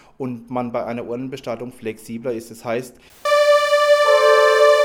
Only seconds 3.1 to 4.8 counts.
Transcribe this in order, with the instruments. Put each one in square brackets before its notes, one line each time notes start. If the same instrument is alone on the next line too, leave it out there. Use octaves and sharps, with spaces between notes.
[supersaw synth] D5
[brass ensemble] A4 C5